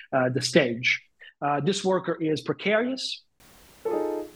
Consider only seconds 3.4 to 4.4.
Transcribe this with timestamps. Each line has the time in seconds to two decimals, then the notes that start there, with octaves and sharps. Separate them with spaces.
3.85 A4
3.88 F4
3.90 G#4
3.93 D#4